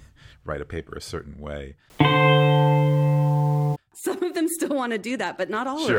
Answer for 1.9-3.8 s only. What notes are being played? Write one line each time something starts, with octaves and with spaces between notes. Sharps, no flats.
D3 C5